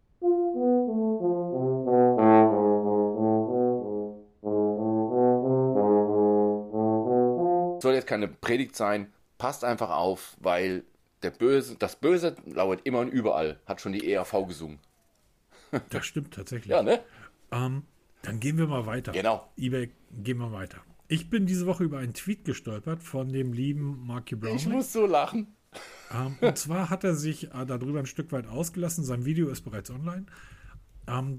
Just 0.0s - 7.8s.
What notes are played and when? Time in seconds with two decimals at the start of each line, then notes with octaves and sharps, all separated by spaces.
0.22 F4
0.55 B3
0.88 A3
1.20 F3
1.52 C3
1.85 B2
2.17 A2
2.50 G#2
2.82 G#2
3.15 A2
3.47 B2
3.79 G#2
4.44 G#2
4.77 A2
5.09 B2
5.42 C3
5.75 G#2
6.06 G#2
6.71 A2
7.04 B2
7.36 F3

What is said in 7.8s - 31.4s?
soll jetzt keine Predigt sein, passt einfach auf, weil der Böse, das Böse lauert immer und überall, hat schon die ERV gesungen. Das stimmt tatsächlich. ja, ne? Ähm, dann gehen wir mal weiter. Genau. eBay, gehen wir weiter. Ich bin diese Woche über einen Tweet gestolpert von dem lieben Marky Brown. Ich muss so lachen. Ähm, und zwar hat er sich äh, darüber ein Stück weit ausgelassen. Sein Video ist bereits online. Ähm,